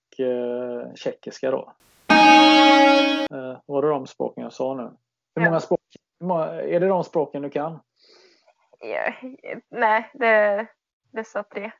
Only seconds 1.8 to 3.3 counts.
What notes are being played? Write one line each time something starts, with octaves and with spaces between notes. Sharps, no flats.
D#4 C#5 G#5